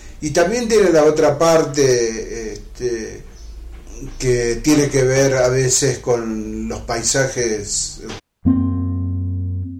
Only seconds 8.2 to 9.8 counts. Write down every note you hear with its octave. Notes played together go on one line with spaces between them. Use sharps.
F#2 A#3 C4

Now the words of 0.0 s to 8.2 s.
y también tiene la otra parte este, que tiene que ver a veces con los paisajes,